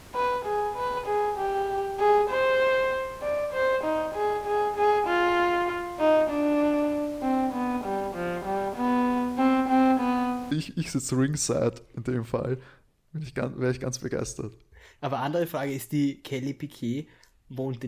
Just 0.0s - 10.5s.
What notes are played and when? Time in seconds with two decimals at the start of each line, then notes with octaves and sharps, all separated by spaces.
0.15 B4
0.45 G#4
0.76 B4
1.07 G#4
1.37 G4
1.99 G#4
2.30 C5
3.22 D5
3.53 C5
3.84 D#4
4.14 G#4
4.46 G#4
4.76 G#4
5.07 F4
5.99 D#4
6.30 D4
7.22 C4
7.53 B3
7.84 G3
8.15 F3
8.46 G3
8.76 B3
9.38 C4
9.69 C4
10.00 B3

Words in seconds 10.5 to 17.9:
ich, ich sitze ringside in dem Fall, bin ich ganz, wäre ich ganz begeistert. Aber andere Frage ist die Kelly Piquet wohnte